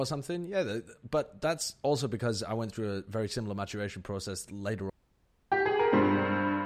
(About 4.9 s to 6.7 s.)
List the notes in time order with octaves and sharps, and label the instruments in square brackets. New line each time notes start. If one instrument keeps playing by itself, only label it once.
[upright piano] G4
G#4
A#4
G2 G3 C5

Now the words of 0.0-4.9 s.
or something. Yeah, th- but that's also because I went through a very similar maturation process later